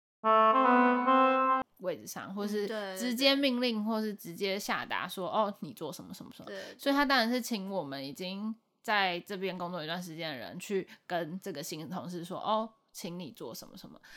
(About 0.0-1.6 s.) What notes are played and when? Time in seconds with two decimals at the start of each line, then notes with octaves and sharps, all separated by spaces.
0.24 A3
0.53 C4
0.65 B3
1.06 C4
1.47 C4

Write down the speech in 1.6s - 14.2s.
位置上，或是直接命令，嗯、或是直接下达说哦，你做什么什么什么。对所以他当然是请我们已经在这边工作一段时间的人去跟这个新同事说哦，请你做什么什么。